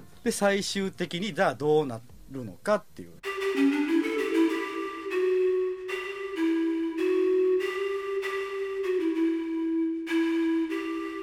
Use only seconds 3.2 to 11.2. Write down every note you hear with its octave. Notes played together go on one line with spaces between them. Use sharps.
G4
G4
C#4
D4
E4
A4
G4
E4
G4
F#4
G4
E4
F#4
G4
G4
F#4
E4
E4
E4
G4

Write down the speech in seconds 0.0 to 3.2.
で、最終的に、じゃあどうなるのかっていう。